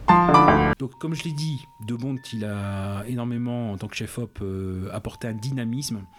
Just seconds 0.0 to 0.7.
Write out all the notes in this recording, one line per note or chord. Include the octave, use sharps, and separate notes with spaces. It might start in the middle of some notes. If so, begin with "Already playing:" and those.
F3 A5 C6
D3
B5 D6
D2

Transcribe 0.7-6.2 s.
Donc comme je l'ai dit, De Bont, il a énormément, en tant que chef-op, euh, apporté un dynamisme.